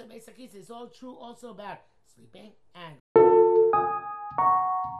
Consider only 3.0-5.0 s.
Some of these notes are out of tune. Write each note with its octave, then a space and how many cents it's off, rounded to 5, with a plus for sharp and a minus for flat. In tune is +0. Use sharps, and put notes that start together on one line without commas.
F4 +40 A4 +25
G#5 -5 D#6 +0
F#5 +0 A#5 +0 C#6 +0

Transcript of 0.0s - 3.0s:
to It's all true also about sleeping and